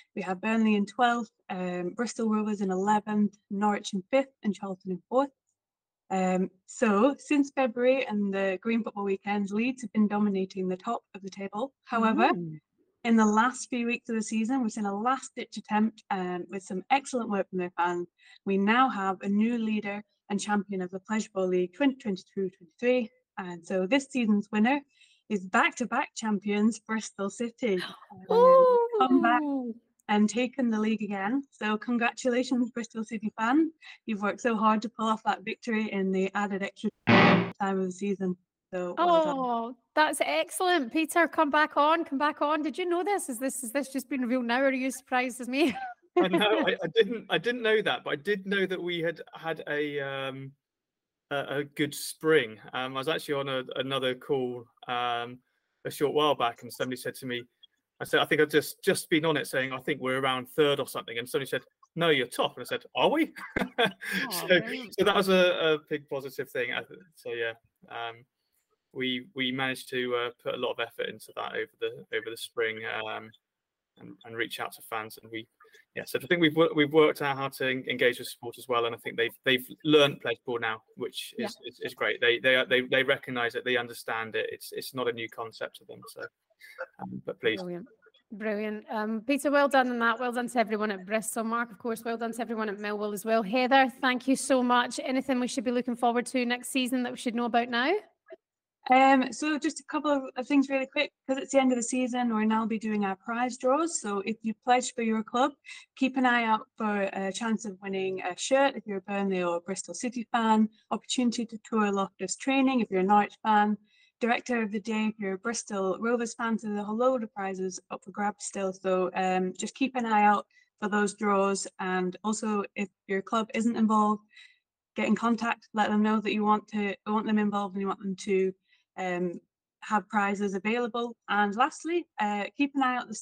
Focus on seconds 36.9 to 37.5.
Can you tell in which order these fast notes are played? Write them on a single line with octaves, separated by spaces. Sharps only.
A#2 G3 F3